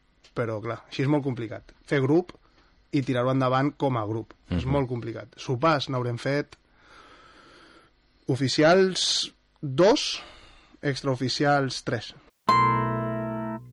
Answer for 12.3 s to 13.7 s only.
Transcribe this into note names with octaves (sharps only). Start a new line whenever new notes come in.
B1 A3 E4 A#4 C6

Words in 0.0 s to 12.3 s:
Però, clar, així és molt complicat. Fer grup i tirar-ho endavant com a grup. És Mhm. molt complicat. Sopars n'haurem fet oficials dos, extraoficials tres.